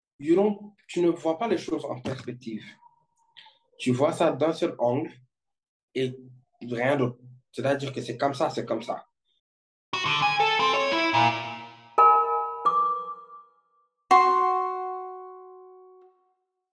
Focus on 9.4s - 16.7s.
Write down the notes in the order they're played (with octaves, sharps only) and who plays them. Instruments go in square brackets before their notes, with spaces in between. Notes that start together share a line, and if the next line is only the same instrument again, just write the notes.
[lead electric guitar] F#4
D3
G#5
A4
C4
C#5
E4
A#2
[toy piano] A#4 D#5 G#5 B5
B4 D6
[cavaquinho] F#4 C6